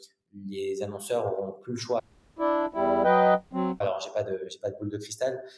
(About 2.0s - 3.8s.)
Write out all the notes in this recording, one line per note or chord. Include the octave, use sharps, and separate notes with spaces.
D4 E4
E2 G3 E4
F#3 B4 D#5 G5
F#3 C4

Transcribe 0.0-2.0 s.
les annonceurs auront plus le choix.